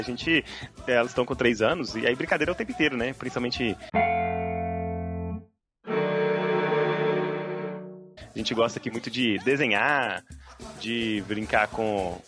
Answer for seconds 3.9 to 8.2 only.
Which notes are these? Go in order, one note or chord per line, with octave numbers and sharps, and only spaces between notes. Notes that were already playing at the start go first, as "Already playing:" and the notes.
F2 A3 F5 F#5
D3 D#3 F#3 A3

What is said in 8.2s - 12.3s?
a gente gosta aqui muito de desenhar, de brincar com